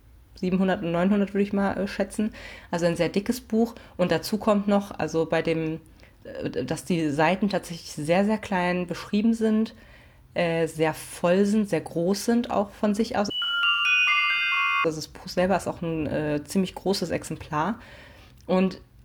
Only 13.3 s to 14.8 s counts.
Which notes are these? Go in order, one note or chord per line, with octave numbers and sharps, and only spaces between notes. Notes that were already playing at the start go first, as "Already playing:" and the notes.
Already playing: F#7
F6
D6 F7
F#6 D#7
D6 C7
G6
C#6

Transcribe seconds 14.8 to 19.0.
Also das Buch selber ist auch ein ziemlich großes Exemplar. Und